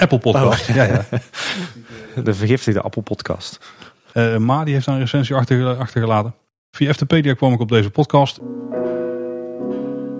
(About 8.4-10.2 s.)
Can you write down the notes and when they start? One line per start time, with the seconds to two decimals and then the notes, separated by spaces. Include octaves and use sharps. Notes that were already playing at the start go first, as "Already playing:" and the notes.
Already playing: B2 A#3 C#4
8.72 F3 B3 F#4 B4 D#5
9.58 C#3 G#3 B3 F#4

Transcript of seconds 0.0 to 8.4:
Apple Podcast. Ja, ja. De vergiftigde Appel podcast. Ma die heeft daar een recensie achterge- achtergelaten. Via FTpedia kwam ik op deze podcast.